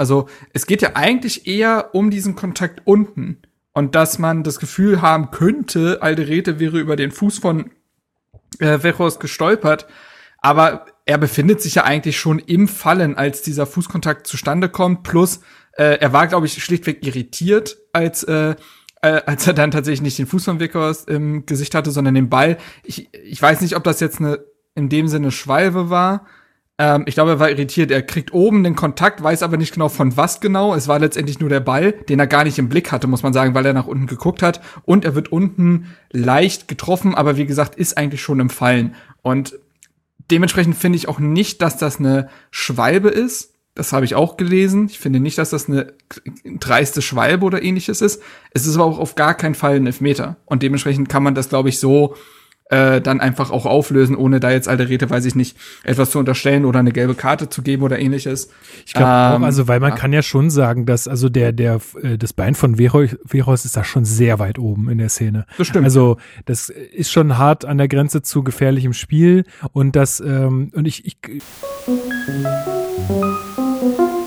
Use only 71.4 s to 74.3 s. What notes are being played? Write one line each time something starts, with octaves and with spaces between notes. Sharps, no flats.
C#5
B3
G#6
C#3
E5
F#4
F#2
G3
D#6
C4
B3
F4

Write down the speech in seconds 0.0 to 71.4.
Also es geht ja eigentlich eher um diesen Kontakt unten. Und dass man das Gefühl haben könnte, Alderete wäre über den Fuß von äh, Vechos gestolpert. Aber er befindet sich ja eigentlich schon im Fallen, als dieser Fußkontakt zustande kommt. Plus, äh, er war, glaube ich, schlichtweg irritiert, als, äh, äh, als er dann tatsächlich nicht den Fuß von Vechos im Gesicht hatte, sondern den Ball. Ich, ich weiß nicht, ob das jetzt eine in dem Sinne Schwalbe war. Ähm, ich glaube, er war irritiert. Er kriegt oben den Kontakt, weiß aber nicht genau von was genau. Es war letztendlich nur der Ball, den er gar nicht im Blick hatte, muss man sagen, weil er nach unten geguckt hat. Und er wird unten leicht getroffen, aber wie gesagt, ist eigentlich schon im Fallen. Und dementsprechend finde ich auch nicht, dass das eine Schwalbe ist. Das habe ich auch gelesen. Ich finde nicht, dass das eine dreiste Schwalbe oder ähnliches ist. Es ist aber auch auf gar keinen Fall ein Elfmeter. Und dementsprechend kann man das, glaube ich, so äh, dann einfach auch auflösen, ohne da jetzt Alderete, weiß ich nicht, etwas zu unterstellen oder eine gelbe Karte zu geben oder ähnliches. ich glaube ähm, also weil man ja. kann ja schon sagen, dass also der der äh, das Bein von Veros, ist da schon sehr weit oben in der Szene. Das stimmt. Also das ist schon hart an der Grenze zu gefährlichem Spiel und das ähm, und ich, ich